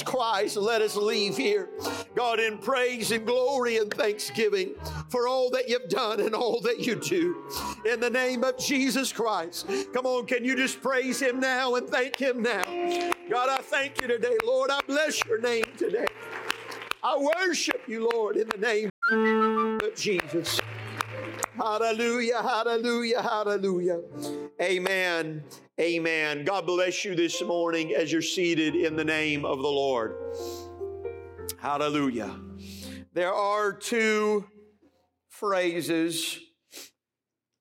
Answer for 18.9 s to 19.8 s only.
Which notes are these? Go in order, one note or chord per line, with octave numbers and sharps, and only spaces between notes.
F6
A3 G6
B6
E6
D6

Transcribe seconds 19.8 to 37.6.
of Jesus. Hallelujah, hallelujah, hallelujah. Amen, amen. God bless you this morning as you're seated in the name of the Lord. Hallelujah. There are two phrases